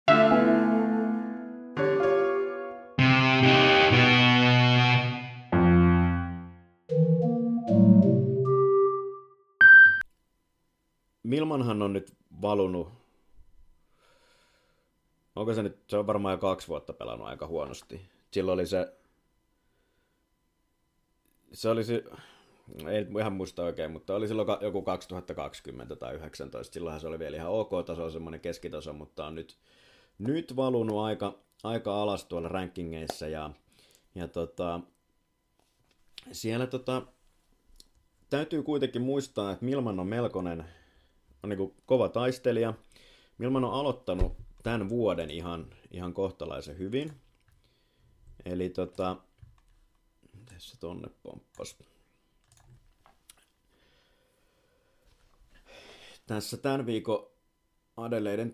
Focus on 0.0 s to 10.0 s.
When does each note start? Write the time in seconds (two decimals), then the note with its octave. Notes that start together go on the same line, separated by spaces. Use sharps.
0.08 D3 A3 F4 E5
0.31 B3 E4 G#5
1.77 D3 G4 C#5
2.00 F4 C#5
2.99 C3
3.43 D#4 G4
3.91 B2 F#4
5.52 F2
6.91 D#3 E3
7.23 A#3
7.69 A2 F#3 G3 A3
8.04 C3
8.46 G4
9.61 G6